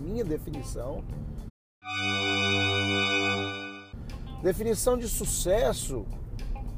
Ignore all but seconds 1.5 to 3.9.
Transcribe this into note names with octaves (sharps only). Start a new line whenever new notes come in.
G2 F#5 D6 D#6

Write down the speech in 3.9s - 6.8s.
Definição de sucesso